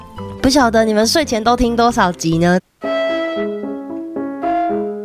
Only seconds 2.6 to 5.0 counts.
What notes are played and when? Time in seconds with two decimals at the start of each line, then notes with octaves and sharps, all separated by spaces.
2.83 C#4 E5
3.09 E4
3.36 G#3
3.63 C#4
3.90 E4
4.16 C#4
4.42 E4 F5
4.69 G#3